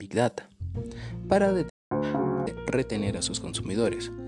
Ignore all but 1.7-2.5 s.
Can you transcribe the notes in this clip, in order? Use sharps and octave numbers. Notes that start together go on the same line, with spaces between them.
D2
C#3
F#3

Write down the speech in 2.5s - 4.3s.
retener a sus consumidores.